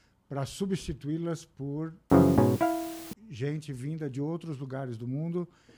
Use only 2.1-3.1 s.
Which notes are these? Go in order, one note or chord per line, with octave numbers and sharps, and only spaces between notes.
F#2 C#3 E3 F3
G#2 B2 C#4
E4 F5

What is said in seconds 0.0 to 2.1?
para substituí-las por